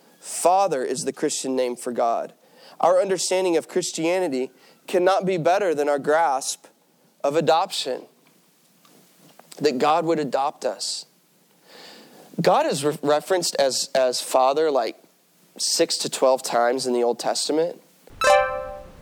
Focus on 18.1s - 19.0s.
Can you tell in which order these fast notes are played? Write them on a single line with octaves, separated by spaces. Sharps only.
E6 C5 D5 G5